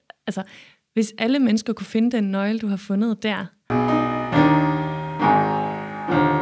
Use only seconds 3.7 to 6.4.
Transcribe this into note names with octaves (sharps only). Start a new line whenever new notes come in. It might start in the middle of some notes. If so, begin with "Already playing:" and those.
Already playing: B1 B2 G#4
D#4
D#2 D#3 D4
G#1 G#2 D#3
D#2 D3 F3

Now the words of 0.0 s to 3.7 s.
altså hvis alle mennesker kunne finde den nøgle, du har fundet der,